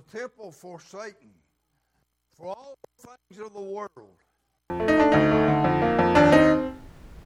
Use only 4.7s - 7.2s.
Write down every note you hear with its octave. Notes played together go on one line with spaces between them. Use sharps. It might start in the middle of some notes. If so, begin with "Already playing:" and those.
Already playing: F2
A3
D#4
A3 D4
D2 D#4
A3
D3
F2
A#3
F2
D#2 D4
C4 D#4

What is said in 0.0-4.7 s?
temple for Satan, for all things of the world.